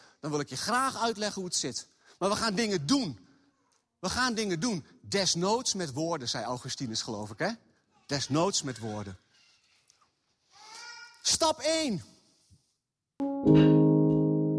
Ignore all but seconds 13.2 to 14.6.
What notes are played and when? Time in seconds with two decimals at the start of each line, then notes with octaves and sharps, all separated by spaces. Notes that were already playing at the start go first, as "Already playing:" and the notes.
Already playing: C#4
13.43 D#3 G#3 C4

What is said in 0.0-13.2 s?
dan wil ik je graag uitleggen hoe het zit. Maar we gaan dingen doen. We gaan dingen doen. Desnoods met woorden, zei Augustinus, geloof ik, hè? Desnoods met woorden. Stap 1